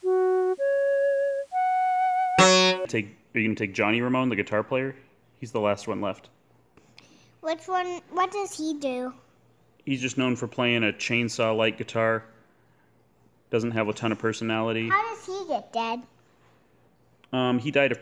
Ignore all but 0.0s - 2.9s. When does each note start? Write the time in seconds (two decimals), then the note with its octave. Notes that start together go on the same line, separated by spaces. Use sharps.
0.04 F#4
0.59 C#5
1.53 F#5
2.38 F#3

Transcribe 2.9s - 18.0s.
take are you gonna take Johnny Ramone, the guitar player? He's the last one left. Which one? What does he do? He's just known for playing a chainsaw like guitar. Doesn't have a ton of personality. How does he get dead? Um, he died of